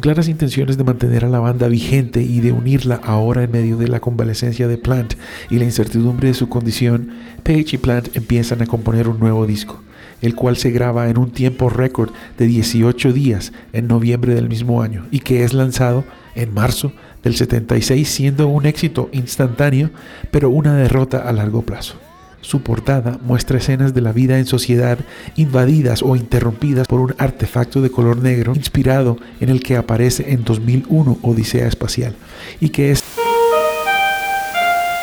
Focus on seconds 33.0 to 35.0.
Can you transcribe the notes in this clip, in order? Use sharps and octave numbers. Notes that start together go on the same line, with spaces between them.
A#4
D#5
G5
G5
F5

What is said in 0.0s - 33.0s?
claras intenciones de mantener a la banda vigente y de unirla ahora en medio de la convalecencia de Plant y la incertidumbre de su condición, Page y Plant empiezan a componer un nuevo disco, el cual se graba en un tiempo récord de 18 días en noviembre del mismo año y que es lanzado en marzo del 76 siendo un éxito instantáneo pero una derrota a largo plazo. Su portada muestra escenas de la vida en sociedad invadidas o interrumpidas por un artefacto de color negro inspirado en el que aparece en 2001 Odisea Espacial y que es